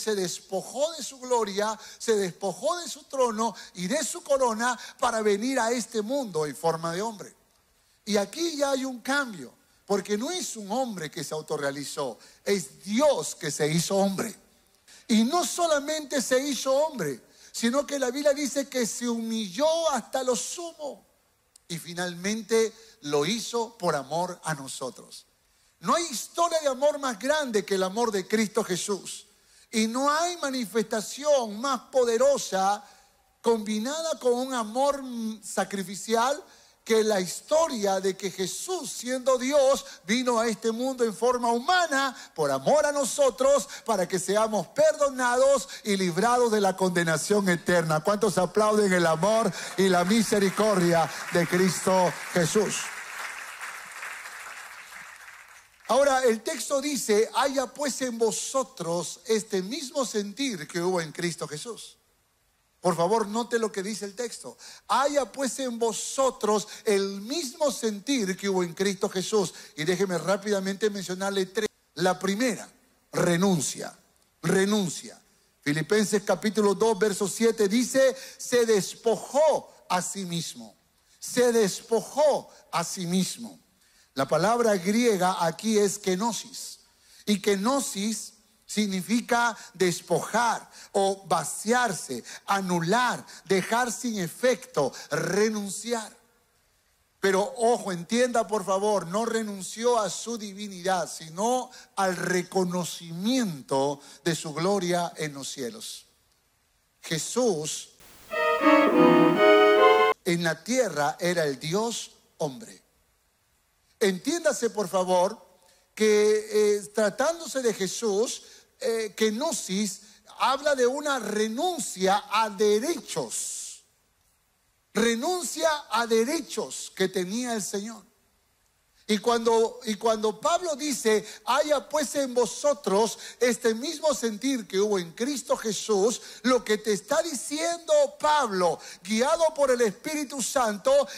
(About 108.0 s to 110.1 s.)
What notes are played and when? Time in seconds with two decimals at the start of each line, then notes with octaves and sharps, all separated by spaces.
108.31 A#4 D#5 E5
108.61 D4 D#4 C#5 D#5 E5
108.92 E3 F3 B3 C#4 D#4
109.38 D#4 F4 G#4 D#5 F#5
109.78 A4 C5 F#5 C6